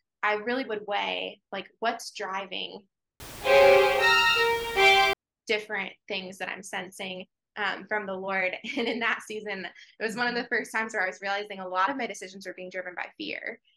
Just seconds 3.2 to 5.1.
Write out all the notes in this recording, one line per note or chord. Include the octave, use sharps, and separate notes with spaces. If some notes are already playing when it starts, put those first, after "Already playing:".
G4 G#4 C5 C#5 F5
A#5 E6 F6 A#6
A#4
G4 E5 G5 C6 D6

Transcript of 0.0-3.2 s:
I really would weigh like what's driving